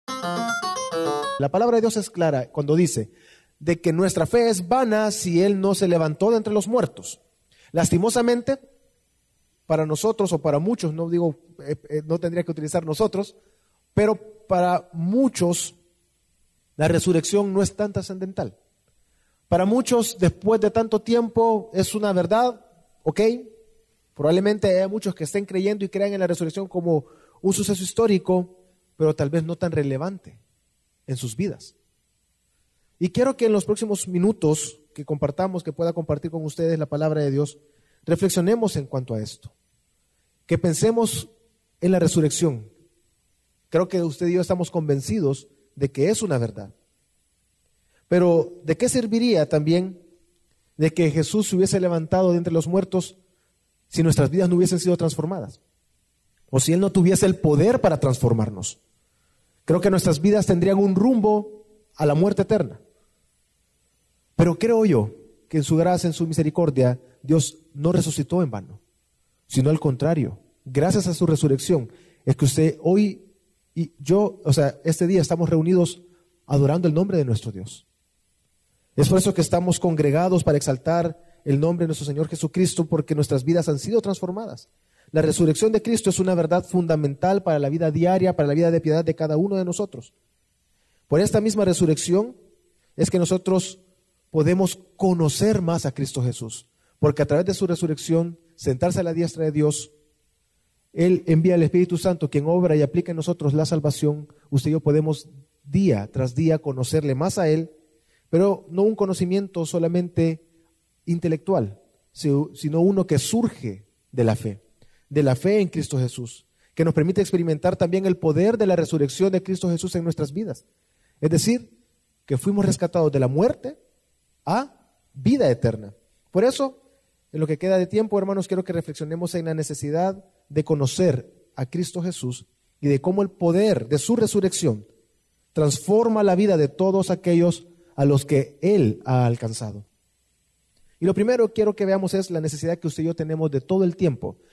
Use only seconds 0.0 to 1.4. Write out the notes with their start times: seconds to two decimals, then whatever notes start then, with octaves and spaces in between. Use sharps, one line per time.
0.08 C4
0.23 F3
0.36 A#3
0.48 F5
0.62 F#4
0.76 C5
0.92 E3
1.05 D3
1.23 C#5